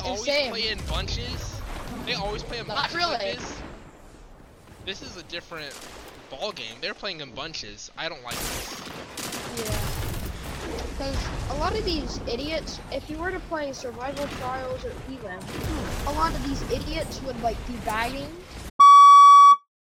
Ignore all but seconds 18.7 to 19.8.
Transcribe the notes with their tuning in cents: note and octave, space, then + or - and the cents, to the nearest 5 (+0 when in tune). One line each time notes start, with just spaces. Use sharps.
C#6 +45